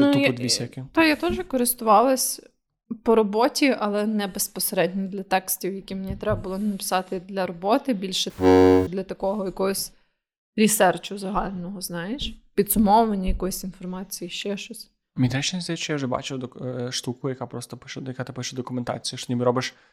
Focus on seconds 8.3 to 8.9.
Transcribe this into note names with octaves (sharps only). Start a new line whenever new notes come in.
F#2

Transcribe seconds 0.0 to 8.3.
Це Ну, тупо дві сяки. Та я теж користувалась по роботі, але не безпосередньо для текстів, які мені треба було написати для роботи, більше